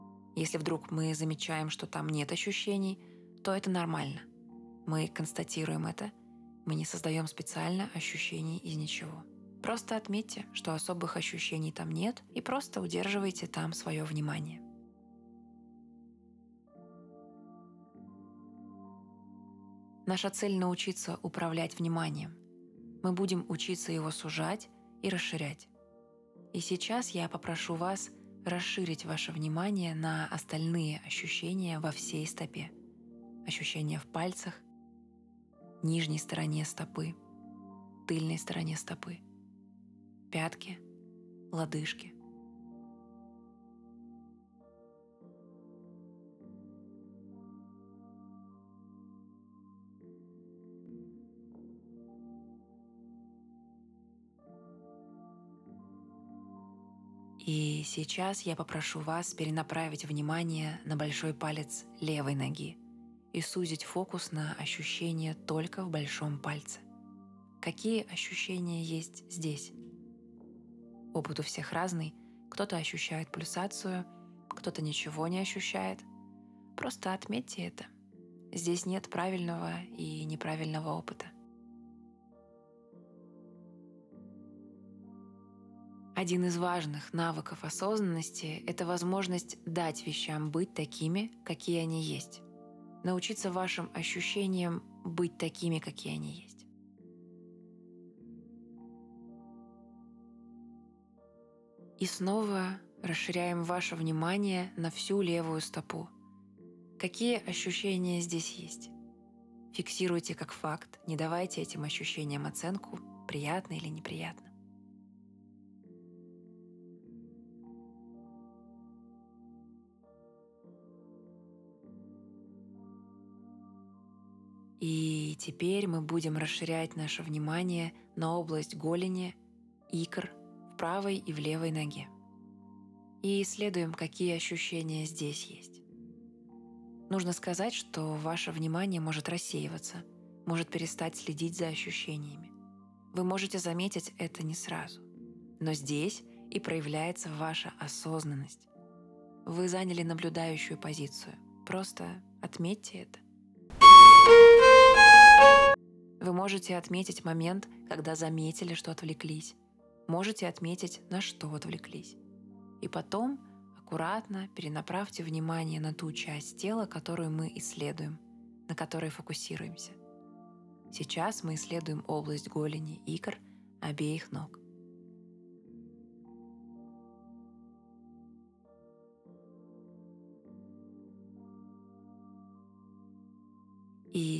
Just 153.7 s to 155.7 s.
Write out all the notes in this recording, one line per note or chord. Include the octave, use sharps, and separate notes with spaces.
C#6
A#4
C5
G#5
C#5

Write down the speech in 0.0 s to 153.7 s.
Если вдруг мы замечаем, что там нет ощущений, то это нормально. Мы констатируем это, мы не создаем специально ощущений из ничего. Просто отметьте, что особых ощущений там нет, и просто удерживайте там свое внимание. Наша цель— научиться управлять вниманием. Мы будем учиться его сужать и расширять. И сейчас я попрошу вас расширить ваше внимание на остальные ощущения во всей стопе. Ощущения в пальцах, нижней стороне стопы, тыльной стороне стопы, пятки, лодыжки. И сейчас я попрошу вас перенаправить внимание на большой палец левой ноги и сузить фокус на ощущения только в большом пальце. Какие ощущения есть здесь? Опыт у всех разный. Кто-то ощущает пульсацию, кто-то ничего не ощущает. Просто отметьте это. Здесь нет правильного и неправильного опыта. Один из важных навыков осознанности— это возможность дать вещам быть такими, какие они есть. Научиться вашим ощущениям быть такими, какие они есть. И снова расширяем ваше внимание на всю левую стопу. Какие ощущения здесь есть? Фиксируйте как факт, не давайте этим ощущениям оценку, приятно или неприятно. И теперь мы будем расширять наше внимание на область голени, икр в правой и в левой ноге. И исследуем, какие ощущения здесь есть. Нужно сказать, что ваше внимание может рассеиваться, может перестать следить за ощущениями. Вы можете заметить это не сразу. Но здесь и проявляется ваша осознанность. Вы заняли наблюдающую позицию. Просто отметьте это.